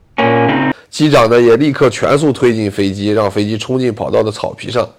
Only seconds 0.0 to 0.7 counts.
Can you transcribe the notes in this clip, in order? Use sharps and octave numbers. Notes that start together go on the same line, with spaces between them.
A#2 A#3 C#4
C#3 C4 D#4